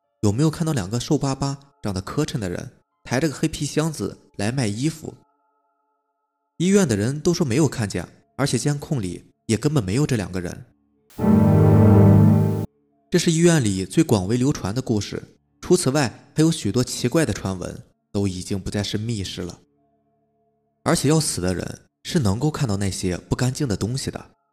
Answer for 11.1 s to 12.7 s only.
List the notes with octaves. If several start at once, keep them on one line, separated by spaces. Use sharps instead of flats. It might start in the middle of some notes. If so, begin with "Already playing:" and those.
F2 G#2 D#3 G3 A3